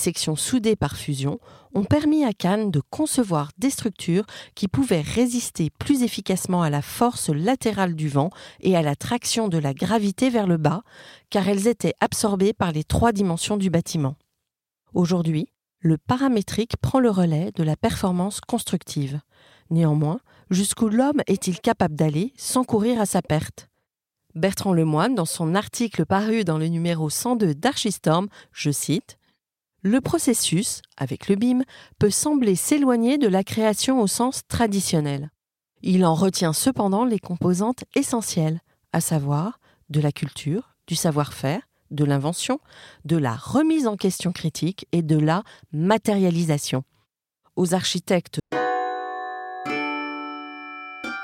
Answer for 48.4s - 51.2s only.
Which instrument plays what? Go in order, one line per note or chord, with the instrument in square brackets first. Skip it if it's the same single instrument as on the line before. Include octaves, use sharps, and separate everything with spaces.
[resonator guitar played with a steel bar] D#4 G#4 B4 [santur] F#4 C6 D#6 [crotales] G#6 A6
[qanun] D4 A4 [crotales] E6 D7
[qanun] G5 D6 [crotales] F6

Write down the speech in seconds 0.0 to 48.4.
sections soudées par fusion, ont permis à Kahn de concevoir des structures qui pouvaient résister plus efficacement à la force latérale du vent et à la traction de la gravité vers le bas, car elles étaient absorbées par les trois dimensions du bâtiment. Aujourd'hui, le paramétrique prend le relais de la performance constructive. Néanmoins, jusqu'où l'homme est-il capable d'aller sans courir à sa perte? Bertrand Lemoine, dans son article paru dans le numéro 102 d'Archistorm, je cite Le processus, avec le BIM, peut sembler s'éloigner de la création au sens traditionnel. Il en retient cependant les composantes essentielles, à savoir de la culture, du savoir-faire, de l'invention, de la remise en question critique et de la matérialisation. Aux architectes